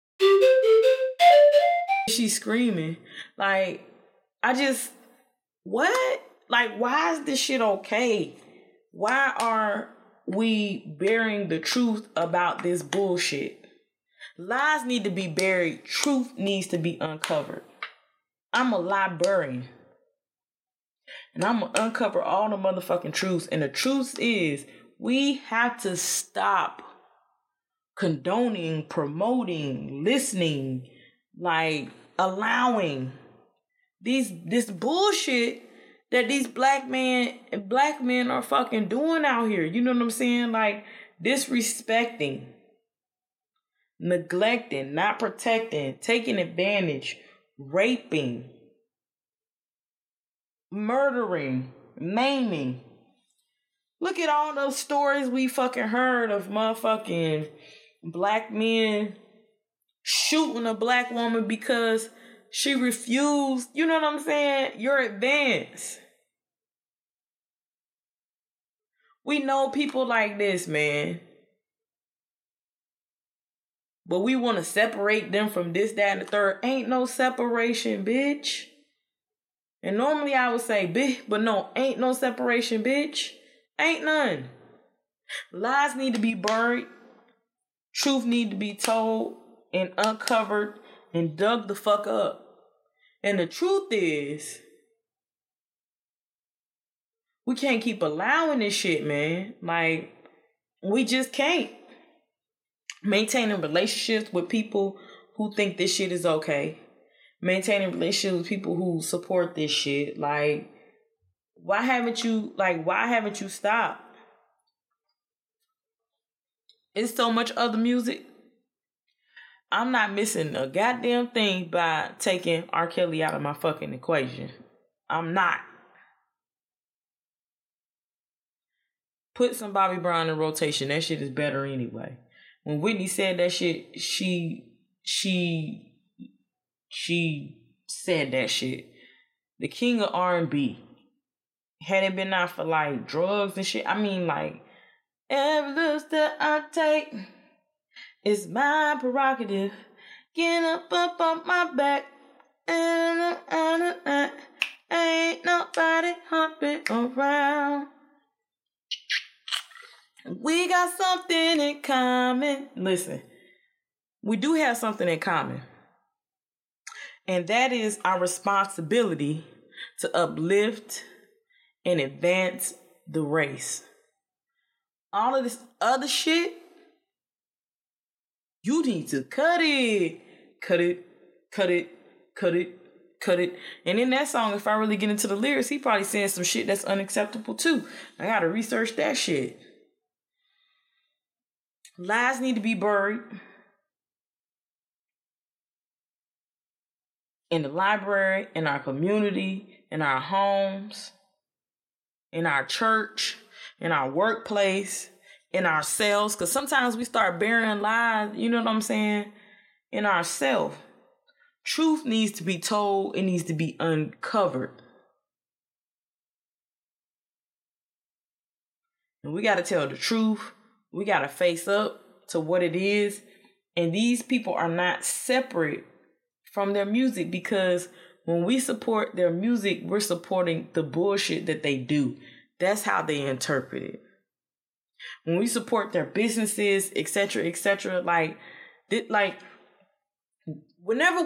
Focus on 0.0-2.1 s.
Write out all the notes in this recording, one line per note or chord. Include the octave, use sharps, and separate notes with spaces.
G4
C5
A4
C5
F5
D5
D5
F5
G5